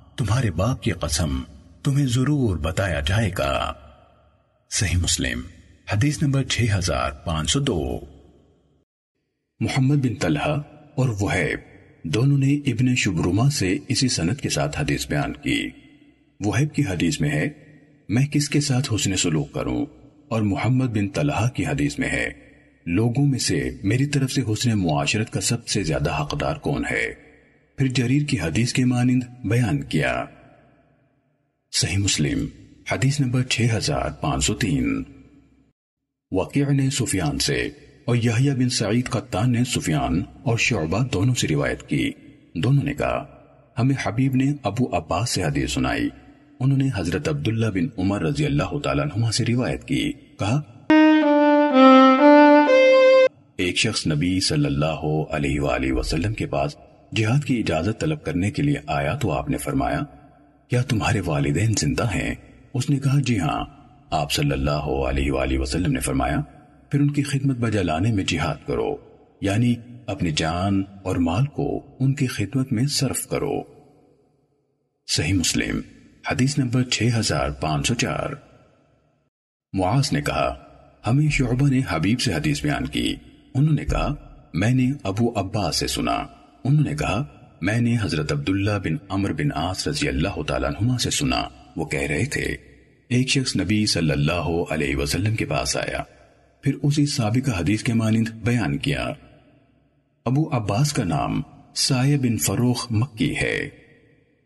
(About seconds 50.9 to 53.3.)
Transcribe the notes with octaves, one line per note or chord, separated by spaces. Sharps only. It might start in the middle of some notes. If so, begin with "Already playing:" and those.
Already playing: D#4
D4
C4
D4
C5